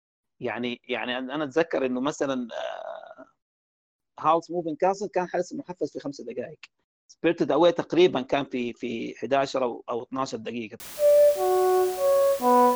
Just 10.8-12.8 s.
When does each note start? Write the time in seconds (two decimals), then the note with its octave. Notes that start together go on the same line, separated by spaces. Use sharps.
11.00 D5
11.38 F#4
11.99 C#5
12.42 B3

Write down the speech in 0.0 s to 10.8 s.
يعني يعني أنا أتذكر إنه مثلا Howl's Moving Castle كان حدث محفز في خمسة دقائق. Spirited Away تقريبا كان في في 11 أو أو 12 دقيقة.